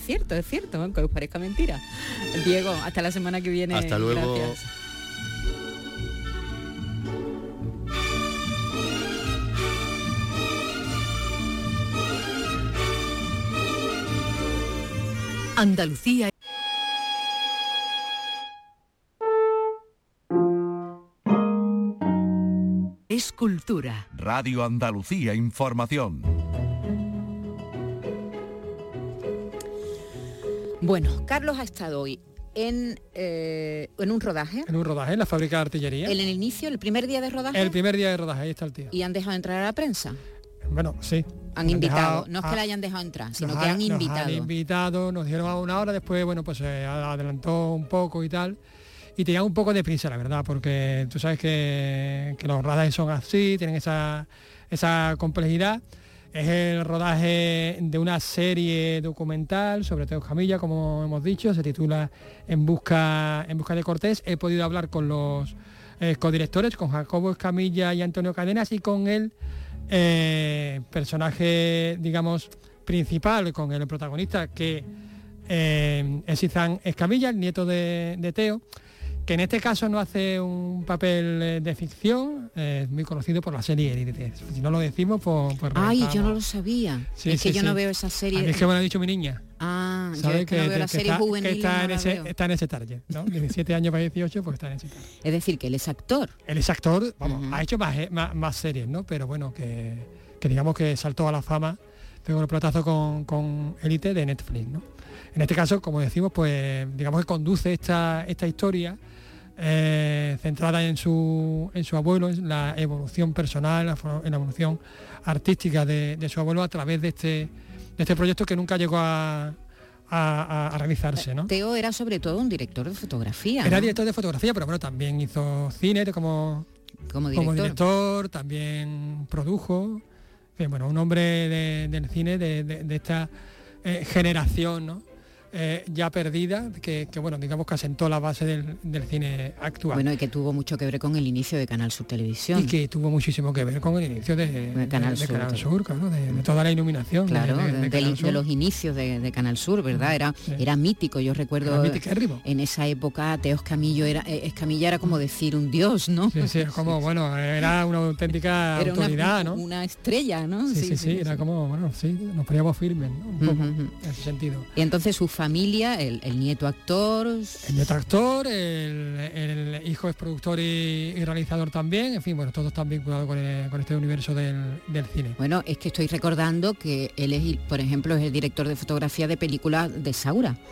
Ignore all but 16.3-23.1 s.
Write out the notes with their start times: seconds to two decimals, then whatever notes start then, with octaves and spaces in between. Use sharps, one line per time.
16.48 G#5 G#6
19.21 A4
20.30 F3
21.26 G#3 A#3 G#4 D#5
22.01 F#2 D#4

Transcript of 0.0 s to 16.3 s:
cierto, es cierto, aunque os parezca mentira. Diego, hasta la semana que viene. Hasta luego. Gracias. Andalucía